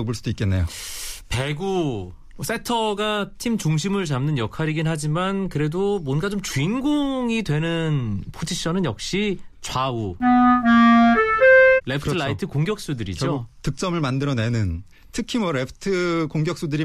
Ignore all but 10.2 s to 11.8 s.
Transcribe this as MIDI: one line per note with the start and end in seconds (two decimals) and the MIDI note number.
10.21 10.55 59
10.63 11.13 58
11.15 11.38 69
11.41 11.78 72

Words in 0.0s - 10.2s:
볼 수도 있겠네요. 배구 세터가 팀 중심을 잡는 역할이긴 하지만 그래도 뭔가 좀 주인공이 되는 포지션은 역시 좌우